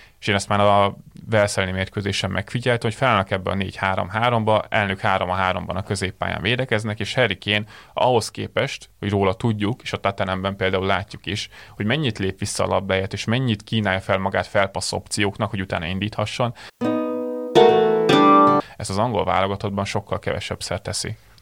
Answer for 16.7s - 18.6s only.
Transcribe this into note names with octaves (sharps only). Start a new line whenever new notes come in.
B3 D#4
G#3 A3 F#4 A#4
E3
G3 D4
D3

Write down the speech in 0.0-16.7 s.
és én ezt már a Velszelni mérkőzésen megfigyeltem, hogy felállnak ebbe a 4-3-3-ba, elnök 3-3-ban a középpályán védekeznek, és Harry Kane ahhoz képest, hogy róla tudjuk, és a Tatanemben például látjuk is, hogy mennyit lép vissza a labdáját, és mennyit kínálja fel magát felpassz opcióknak, hogy utána indíthasson,